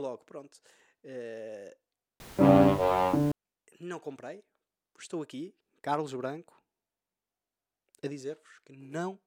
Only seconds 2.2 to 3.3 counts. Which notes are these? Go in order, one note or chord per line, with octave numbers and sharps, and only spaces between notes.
E2 G2 C#3 G3
F#2
D3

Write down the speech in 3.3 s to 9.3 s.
não comprei. Estou aqui, Carlos Branco, a dizer-vos que não